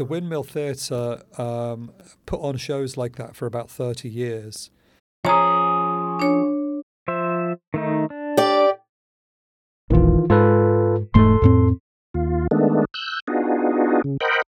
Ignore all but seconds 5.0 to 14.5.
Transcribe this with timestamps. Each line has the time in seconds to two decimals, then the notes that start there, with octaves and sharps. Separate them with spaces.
5.25 F3 C#4 G#4 C#5 A#5
6.19 D4 C#5
7.08 F3 C5 E5
7.74 D#3 A3 D#4
8.10 D4
8.37 G4 D5
9.90 E1 A#1 D#3 E3 F4
10.30 G#2 F4 A4 B4
11.14 E1 G#2 A3 A4 C6
11.42 F2 A2 C4
12.14 D#2 F4
12.51 D#3 G#3 A3 B3 D4
12.94 E6 F#6 G6
13.28 B3 D4 D#4 F4 F#4 G#4
14.04 C#3
14.21 A#4 C5 D#5 F#5 G5 B5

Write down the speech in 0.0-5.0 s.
the Windmill Theatre um, put on shows like that for about 30 years